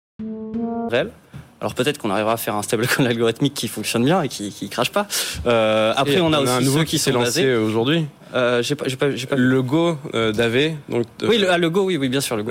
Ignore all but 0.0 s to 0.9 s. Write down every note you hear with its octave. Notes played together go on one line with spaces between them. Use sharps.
A3
A#3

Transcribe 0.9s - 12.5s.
réel. Alors peut-être qu'on arrivera à faire un stablecoin algorithmique qui fonctionne bien et qui, qui crache pas. Euh, après, on a aussi un nouveau qui s'est lancé aujourd'hui. Euh, j'ai pas, pas, pas. Le Go euh, d'AV, donc. Oui, le, ah, le Go, oui, oui, bien sûr, le Go.